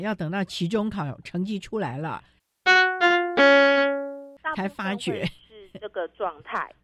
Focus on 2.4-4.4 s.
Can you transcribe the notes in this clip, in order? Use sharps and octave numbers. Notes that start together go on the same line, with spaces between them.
F#4
F4
C#4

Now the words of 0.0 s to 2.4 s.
要等到期中考成绩出来了